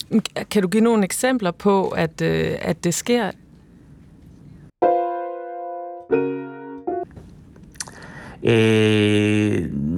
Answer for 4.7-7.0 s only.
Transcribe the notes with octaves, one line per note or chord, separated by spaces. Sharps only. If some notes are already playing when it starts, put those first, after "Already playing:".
F4 B4 C5 F5
C#3 F#4 A#4 D#7
F4 F#4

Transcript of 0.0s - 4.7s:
Kan du give nogle eksempler på, at, at det sker?